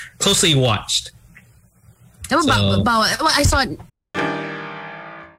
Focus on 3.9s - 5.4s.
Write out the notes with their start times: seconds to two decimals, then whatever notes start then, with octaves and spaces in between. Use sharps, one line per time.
4.15 A1 D#3 E3 G3 D4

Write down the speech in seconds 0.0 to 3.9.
closely watched Diba, ba- So- ba- well, I saw,